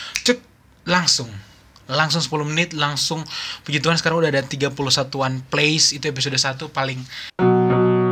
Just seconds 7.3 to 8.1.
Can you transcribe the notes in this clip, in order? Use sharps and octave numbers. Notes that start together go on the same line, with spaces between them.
B2 F#3
B2 F#3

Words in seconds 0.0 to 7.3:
cek langsung langsung 10 menit langsung puji Tuhan sekarang udah ada 31an plays itu episode 1 paling